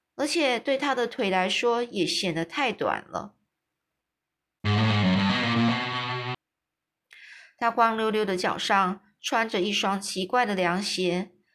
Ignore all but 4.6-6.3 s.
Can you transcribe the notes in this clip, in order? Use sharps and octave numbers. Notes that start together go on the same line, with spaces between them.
G#2
A2
G#2
F#2
G2
B2
A#2
A#2
B2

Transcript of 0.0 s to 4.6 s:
而且对他的腿来说也显得太短了。